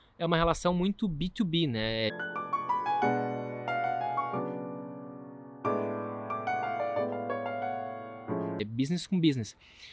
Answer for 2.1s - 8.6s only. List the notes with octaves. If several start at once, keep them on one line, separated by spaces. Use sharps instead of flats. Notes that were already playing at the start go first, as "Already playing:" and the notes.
Already playing: F3 A3 D4 G#6 A6
F#6
D6
C#6
B5
G#5
B2 G#3 D4 F#5
F5
F#5
G#5
C#6
C#3 F#3 B3 D4 D6
A2 G#3 B3 D4 D6
D6
F#5
F5
D5
A2 G#3 B3 D5
F5
C#5
F5
F#5
A2 F3 G#3 C#4